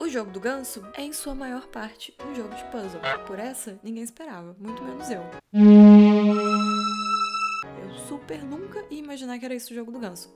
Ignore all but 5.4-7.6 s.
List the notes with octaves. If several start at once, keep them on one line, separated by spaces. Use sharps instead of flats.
G#3
E6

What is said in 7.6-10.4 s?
Eu super nunca ia imaginar que era isso o jogo do ganso.